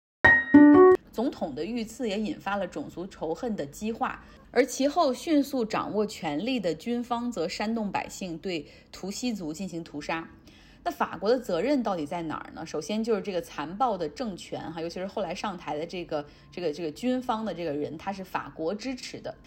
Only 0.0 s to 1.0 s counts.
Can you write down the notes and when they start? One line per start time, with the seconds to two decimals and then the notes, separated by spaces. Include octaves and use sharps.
0.25 A#6
0.54 D4
0.74 F#4